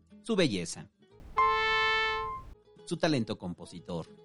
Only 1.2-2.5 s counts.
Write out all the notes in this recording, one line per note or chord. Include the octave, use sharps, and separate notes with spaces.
A4 C6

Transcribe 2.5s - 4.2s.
su talento compositor,